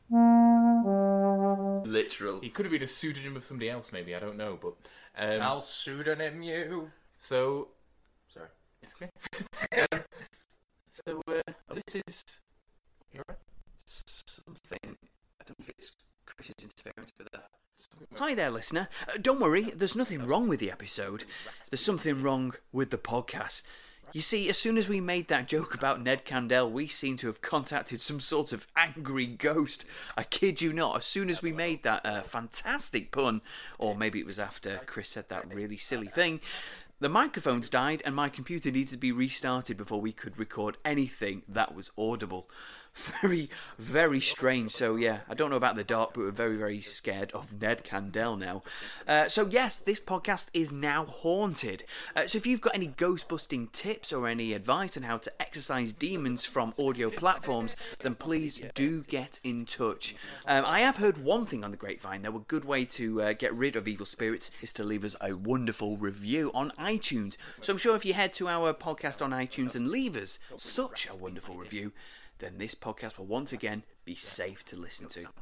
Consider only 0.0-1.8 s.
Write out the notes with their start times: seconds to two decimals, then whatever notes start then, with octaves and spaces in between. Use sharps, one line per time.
0.10 A#3
0.83 G3
1.57 G3